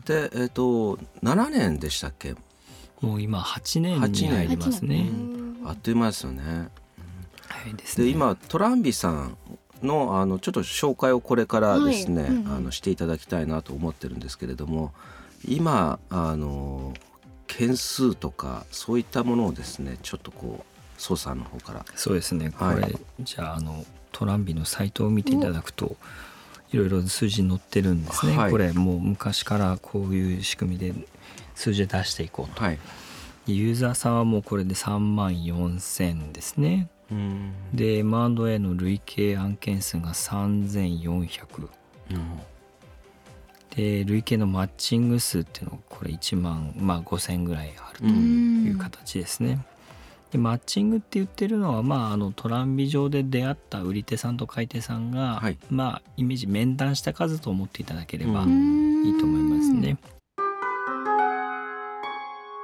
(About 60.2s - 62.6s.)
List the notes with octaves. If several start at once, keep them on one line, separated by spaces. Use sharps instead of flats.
G4
B4
C4
G#4
F#5
C#6